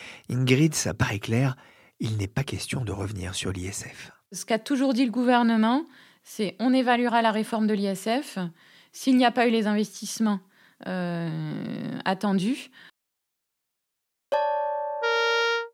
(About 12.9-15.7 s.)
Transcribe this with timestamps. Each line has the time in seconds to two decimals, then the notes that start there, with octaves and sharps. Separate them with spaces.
14.32 C#5 D5 A5
15.03 A#4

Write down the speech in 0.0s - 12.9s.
Ingrid, ça paraît clair, il n'est pas question de revenir sur l'ISF. Ce qu'a toujours dit le gouvernement, c'est on évaluera la réforme de l'ISF. S'il n'y a pas eu les investissements attendu,